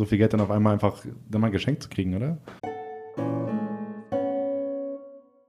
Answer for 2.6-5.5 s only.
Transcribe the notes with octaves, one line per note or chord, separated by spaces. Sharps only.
A4 F#5
A#2 E3 C#4
G#3 A3
B3 C#4 F#5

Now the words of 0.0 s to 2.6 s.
viel Geld dann auf einmal einfach dann mal geschenkt zu kriegen, oder?